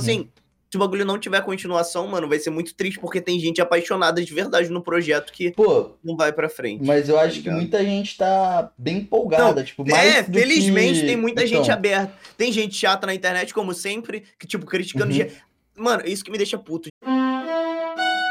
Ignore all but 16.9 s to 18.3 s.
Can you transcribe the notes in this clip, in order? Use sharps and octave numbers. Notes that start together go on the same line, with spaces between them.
C4
E4
F#5